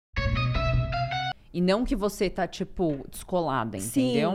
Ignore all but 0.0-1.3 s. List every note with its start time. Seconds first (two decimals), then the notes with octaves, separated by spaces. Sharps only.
0.17 B2 C#5
0.25 A#2
0.33 B2 D#5
0.55 C#3 E5
0.65 C3
0.73 B2
0.83 C3
0.93 F5
1.12 F#5